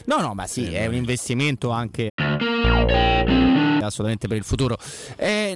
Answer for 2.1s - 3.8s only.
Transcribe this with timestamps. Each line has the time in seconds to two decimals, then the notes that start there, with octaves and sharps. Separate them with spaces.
2.20 D2
2.41 A#3
2.64 A#1
2.90 C#5 G5
3.28 F#3 C4
3.55 D#3 D4